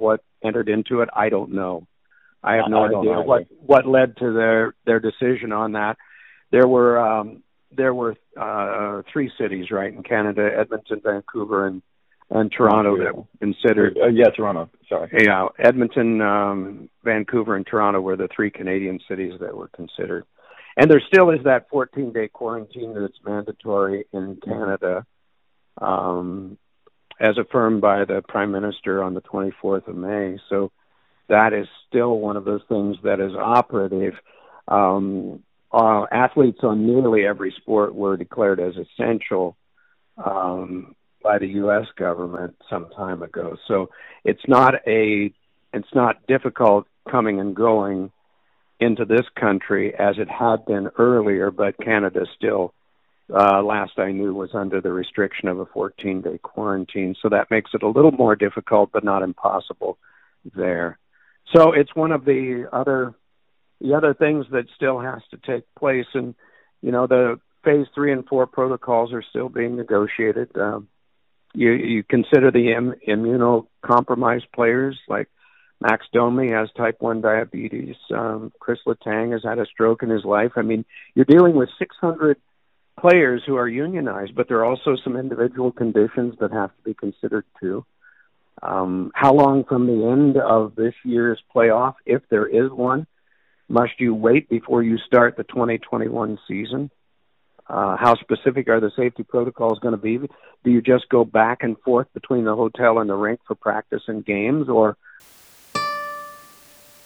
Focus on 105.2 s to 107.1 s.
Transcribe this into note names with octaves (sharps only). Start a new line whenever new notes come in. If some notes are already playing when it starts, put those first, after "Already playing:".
D5